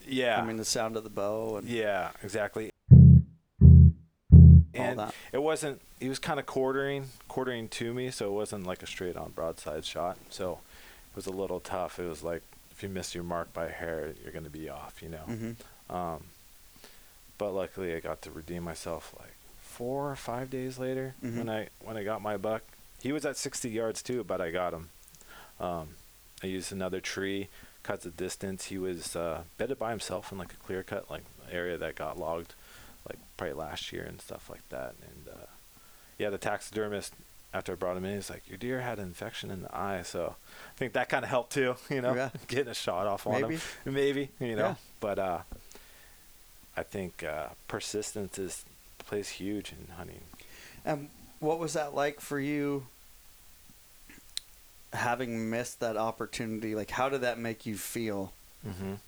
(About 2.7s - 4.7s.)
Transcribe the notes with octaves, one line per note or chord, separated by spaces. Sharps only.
E2 C3 E3 G3
E2 C3 E3 G3
E2 C3 E3 G3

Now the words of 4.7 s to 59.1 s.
and that. it wasn't. He was kind of quartering, quartering to me, so it wasn't like a straight on broadside shot. So was a little tough. It was like if you miss your mark by hair, you're going to be off. You know. Mhm. Um, but luckily, I got to redeem myself like four or five days later Mhm. when I when I got my buck. He was at 60 yards too, but I got him. Um, I used another tree, cut the distance. He was uh, bedded by himself in like a clear cut, like area that got logged, like probably last year and stuff like that. And uh, yeah, the taxidermist after I brought him in, he's like, "Your deer had an infection in the eye," so I think that kind of helped too. You know, Yeah. getting a shot off on Maybe. him, maybe you know. Yeah. But uh, I think uh, persistence is plays huge in hunting. And what was that like for you? Having missed that opportunity, like how did that make you feel? Mm-hmm.